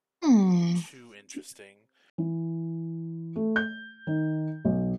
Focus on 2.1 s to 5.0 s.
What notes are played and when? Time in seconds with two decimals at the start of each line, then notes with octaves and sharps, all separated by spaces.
2.18 E3
3.36 A3
3.56 G6
4.07 D#3
4.65 B1